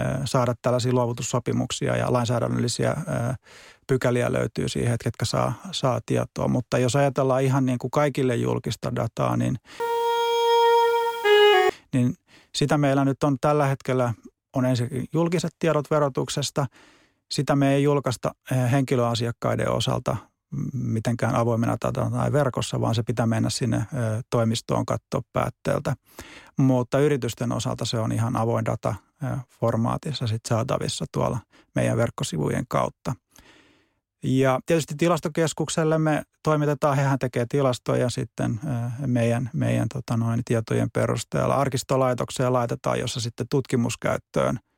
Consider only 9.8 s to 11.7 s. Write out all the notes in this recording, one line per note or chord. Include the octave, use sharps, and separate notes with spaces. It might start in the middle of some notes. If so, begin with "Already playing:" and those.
Already playing: A#4
G#4
F#4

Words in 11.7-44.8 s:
niin sitä meillä nyt on tällä hetkellä on ensin julkiset tiedot verotuksesta. Sitä me ei julkaista eh, henkilöasiakkaiden osalta mitenkään avoimena tai verkossa, vaan se pitää mennä sinne eh, toimistoon katsoa päätteeltä. Mutta yritysten osalta se on ihan avoin data eh, formaatissa sit saatavissa tuolla meidän verkkosivujen kautta. Ja tietysti tilastokeskukselle me toimitetaan, hehän tekee tilastoja sitten meidän, meidän tota noin, tietojen perusteella. Arkistolaitokseen laitetaan, jossa sitten tutkimuskäyttöön